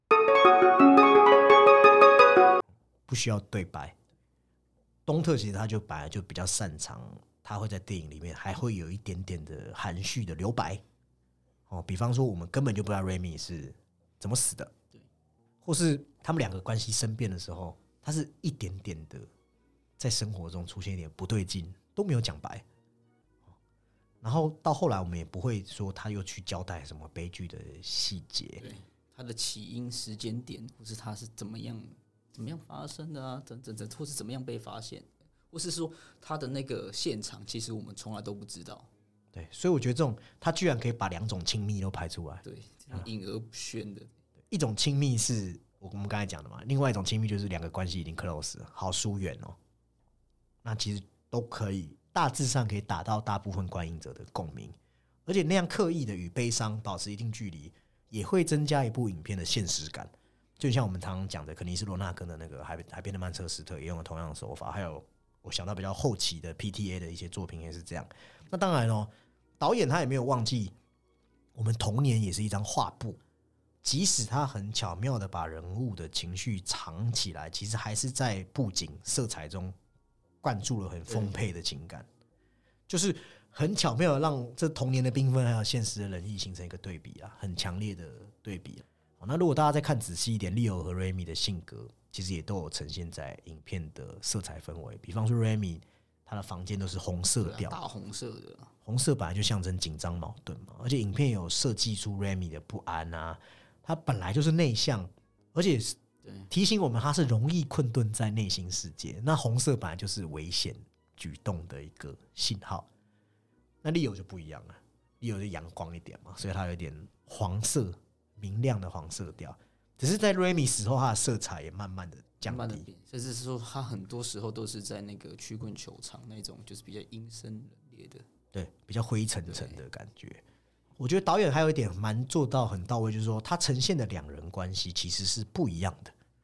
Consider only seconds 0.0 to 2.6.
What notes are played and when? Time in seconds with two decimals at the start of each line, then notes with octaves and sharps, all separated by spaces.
0.11 A4 D#6
0.28 C#5
0.35 C#6
0.45 F#4 D#6
0.62 F#4
0.79 C#4 E6
0.97 G#4 D#6
1.03 C#6
1.15 G#4
1.26 B5
1.32 C#5
1.50 G#4 C#6
1.66 C#5 D#6
1.84 G#4 D#6
2.01 C#5 D#6
2.19 B4 D#6
2.37 F#4